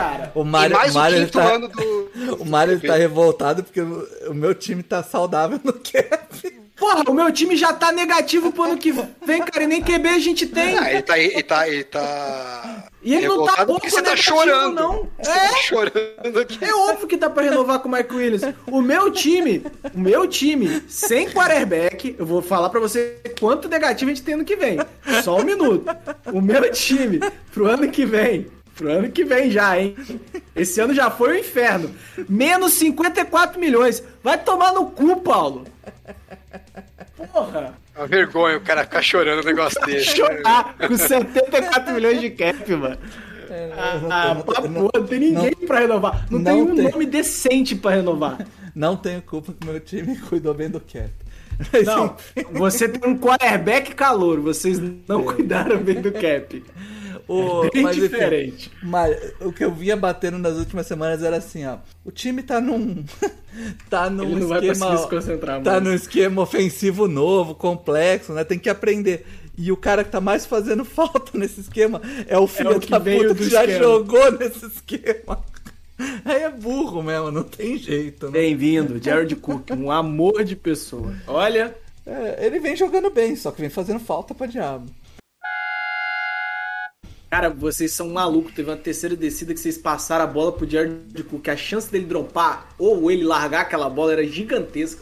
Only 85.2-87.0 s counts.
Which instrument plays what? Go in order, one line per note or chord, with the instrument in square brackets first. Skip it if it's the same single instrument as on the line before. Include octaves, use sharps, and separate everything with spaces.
[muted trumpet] F5 [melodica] F#5 G#5